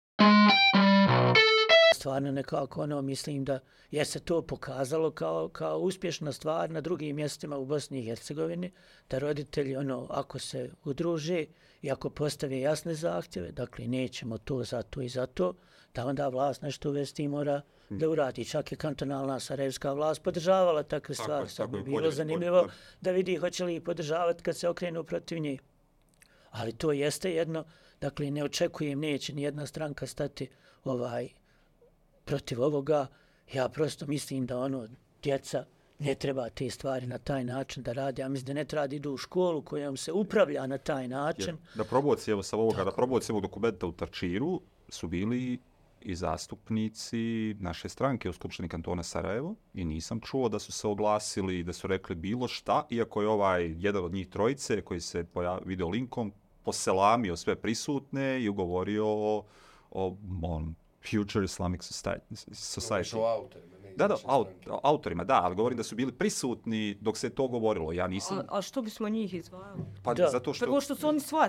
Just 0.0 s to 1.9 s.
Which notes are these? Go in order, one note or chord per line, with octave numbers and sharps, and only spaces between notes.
G#3
G5
G3
B1
A4
E5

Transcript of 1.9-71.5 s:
stvarno nekako ono mislim da je se to pokazalo kao, kao uspješna stvar na drugim mjestima u Bosni i Hercegovini, da roditelji ono ako se udruže i ako postave jasne zahtjeve, dakle nećemo to za to i za to, da onda vlast nešto uvesti i mora da uradi. Čak je kantonalna sarajevska vlast podržavala takve Tako stvari. Sad tako bi bilo bolje- zanimljivo bolje- da vidi hoće li ih podržavati kad se okrenu protiv njih. Ali to jeste jedno, dakle ne očekujem, neće ni jedna stranka stati ovaj protiv ovoga. Ja prosto mislim da ono, djeca ne treba te stvari na taj način da radi. Ja mislim da ne treba da idu u školu kojom se upravlja na taj način. Jer Da promocije, evo sa ovoga, da promocije ovog dokumenta u Tarčiru su bili i zastupnici naše stranke u Skupštini kantona Sarajevo i nisam čuo da su se oglasili da su rekli bilo šta, iako je ovaj jedan od njih trojice koji se pojav, video linkom poselamio sve prisutne i ugovorio o, o on, Future Islamic Society. autorima, ne Da, da, aut, autorima, da, ali govorim da su bili prisutni dok se to govorilo. Ja nisam, A, a što bismo njih izdvajali? pa Da. zato što... Prvo što su oni svoja